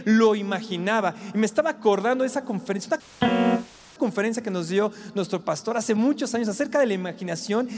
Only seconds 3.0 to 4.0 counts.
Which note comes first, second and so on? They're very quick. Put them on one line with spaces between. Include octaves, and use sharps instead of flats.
B3 A#3 F#3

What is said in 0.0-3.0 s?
lo imaginaba. Y me estaba acordando de esa conferencia, una